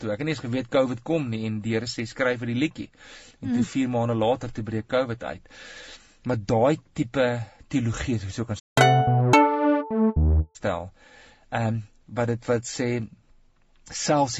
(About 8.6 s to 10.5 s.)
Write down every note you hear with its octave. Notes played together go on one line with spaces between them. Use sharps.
C3 A3 F#5
B2
D4 A4
A3
D#2